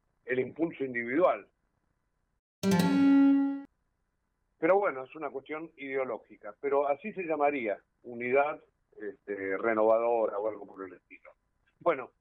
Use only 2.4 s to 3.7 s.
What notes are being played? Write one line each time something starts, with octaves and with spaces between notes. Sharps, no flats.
G3
F3
C#4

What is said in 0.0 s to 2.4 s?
el impulso individual.